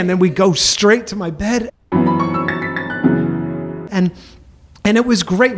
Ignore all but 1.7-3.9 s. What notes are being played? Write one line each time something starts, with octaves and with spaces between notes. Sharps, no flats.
F#2 E3 B3 B5
B5
C#6
E6
A6
B6
A6
F#6
F#2 C#3 E3 B3